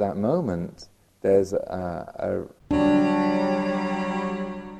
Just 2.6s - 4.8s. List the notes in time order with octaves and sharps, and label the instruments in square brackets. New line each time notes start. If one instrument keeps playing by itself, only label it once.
[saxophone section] F#3 G3 [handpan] D4